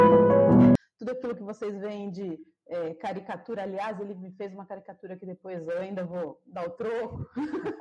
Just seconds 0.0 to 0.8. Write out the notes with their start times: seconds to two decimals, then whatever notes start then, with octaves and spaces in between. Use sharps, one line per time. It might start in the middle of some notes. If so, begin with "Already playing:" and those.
Already playing: A2 F3 G#3 B4
0.11 B4
0.30 C#5
0.47 E2 B2 G3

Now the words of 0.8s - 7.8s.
tudo aquilo que vocês veem de é, caricatura. Aliás, ele me fez uma caricatura que depois eu ainda vou dar o troco.